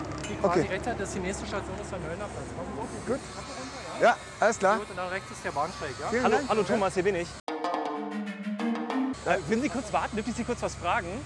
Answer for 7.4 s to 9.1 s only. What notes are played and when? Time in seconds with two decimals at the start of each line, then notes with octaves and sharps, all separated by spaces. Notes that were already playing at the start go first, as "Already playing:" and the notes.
7.48 D#3
7.64 F3
7.74 D#3
7.85 D3
7.95 G#3
8.12 G#3
8.27 G3
8.43 G#3
8.59 D#3 A#3
8.75 D#3
8.90 D3 C4